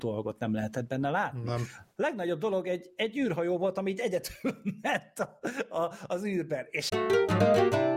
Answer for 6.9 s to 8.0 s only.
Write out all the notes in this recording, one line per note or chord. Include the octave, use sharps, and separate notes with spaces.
A3 F#4
G4 A#4
G#2 F3 F#3
G#3 A#3 D#4
A#3 F#4 G4
C3 D4 E4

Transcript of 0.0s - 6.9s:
dolgot nem lehetett benne látni. Nem. A legnagyobb dolog egy, egy űrhajó volt, ami így egyetül ment a, a, az űrben, és